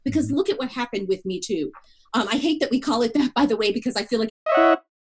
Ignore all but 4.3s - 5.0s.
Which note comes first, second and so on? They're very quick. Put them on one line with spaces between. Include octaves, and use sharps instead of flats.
D#5 E5 C#5 F#5 E4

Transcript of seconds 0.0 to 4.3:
Because mm-hmm. look at what happened with Me Too. Um, I hate that we call it that, by the way, because I feel like